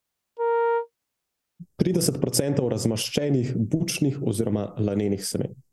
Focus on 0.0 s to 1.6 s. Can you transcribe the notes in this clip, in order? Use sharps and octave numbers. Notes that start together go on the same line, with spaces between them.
A#4